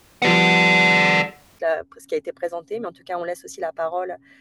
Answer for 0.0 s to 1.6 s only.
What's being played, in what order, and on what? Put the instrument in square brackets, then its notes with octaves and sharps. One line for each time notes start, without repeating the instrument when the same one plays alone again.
[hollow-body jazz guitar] F3 G3 B3 [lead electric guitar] D5 F#5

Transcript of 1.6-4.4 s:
la, ce qui a été présenté, mais en tout cas, on laisse aussi la parole